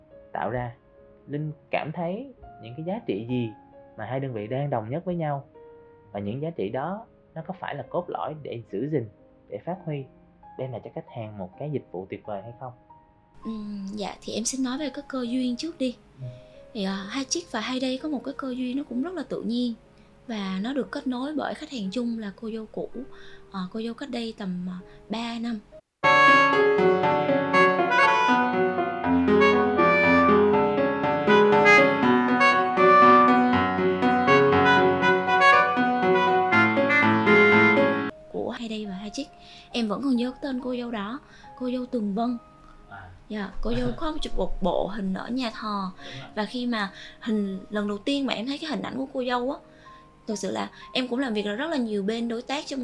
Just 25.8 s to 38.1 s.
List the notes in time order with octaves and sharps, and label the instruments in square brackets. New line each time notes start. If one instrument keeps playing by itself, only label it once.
[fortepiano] D3 [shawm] C#5
[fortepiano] C#4
G#4
F#3
D3
C#4
[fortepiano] F#3 [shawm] C#5
[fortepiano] F4
[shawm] B4
C#5
[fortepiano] A4 [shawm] B4
[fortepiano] B3
F#3
F4
F2
G#3
[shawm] C#5
[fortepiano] B3
[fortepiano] F3 [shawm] D5
[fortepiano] F2
G#3
D3
C#4
D3
[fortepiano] G#3 [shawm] B4
[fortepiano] D3
[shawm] G#4
[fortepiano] C#4
B2
B3
[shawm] C#5
[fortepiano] F#4
[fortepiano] F#3 [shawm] D5
[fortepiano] B2
B3
F#2
F#3
B3
[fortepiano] C#3 [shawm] C#5
[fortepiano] F#2
[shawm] B4
[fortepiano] F#3
[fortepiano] F#3 [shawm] B4
[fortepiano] F#4 [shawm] B4
[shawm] C#5
[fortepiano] B4 [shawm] D5
[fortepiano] B3
F#3
[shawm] B4
[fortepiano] F#4
[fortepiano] A2 [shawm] F4
[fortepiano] C#4
[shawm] D4
[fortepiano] A2
[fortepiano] G#3 [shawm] F4
[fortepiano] A2
C#4